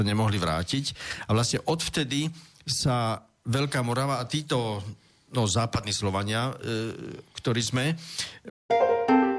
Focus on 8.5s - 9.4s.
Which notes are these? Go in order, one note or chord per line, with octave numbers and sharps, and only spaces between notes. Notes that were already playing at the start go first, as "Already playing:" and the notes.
A#4 F5
C5
A#4
C4 A4
G4